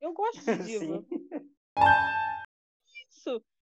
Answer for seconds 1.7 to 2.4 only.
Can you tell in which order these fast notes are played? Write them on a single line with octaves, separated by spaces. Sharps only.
G#5 A5 G6